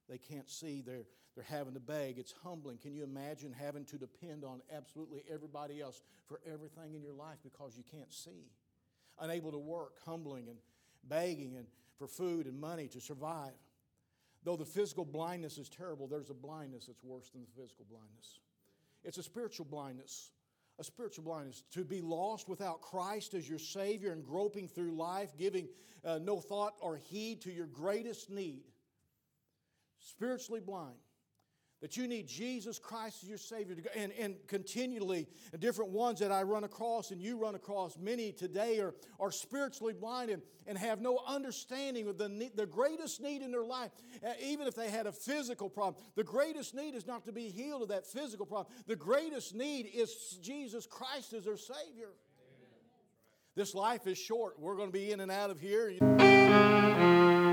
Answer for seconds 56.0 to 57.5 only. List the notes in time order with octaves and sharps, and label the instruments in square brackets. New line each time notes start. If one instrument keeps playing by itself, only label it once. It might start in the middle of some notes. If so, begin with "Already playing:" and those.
Already playing: [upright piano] G#2 C3
[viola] G4
G#3
F3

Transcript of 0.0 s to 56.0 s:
They can't see, they're, they're having to beg. It's humbling. Can you imagine having to depend on absolutely everybody else for everything in your life because you can't see? Unable to work, humbling and begging and for food and money to survive. Though the physical blindness is terrible, there's a blindness that's worse than the physical blindness. It's a spiritual blindness. A spiritual blindness. To be lost without Christ as your Savior and groping through life, giving uh, no thought or heed to your greatest need. Spiritually blind that you need Jesus Christ as your Savior. To go, and, and continually, different ones that I run across and you run across, many today are, are spiritually blind and, and have no understanding of the, the greatest need in their life. Uh, even if they had a physical problem, the greatest need is not to be healed of that physical problem. The greatest need is Jesus Christ as their Savior. This life is short. We're going to be in and out of here. You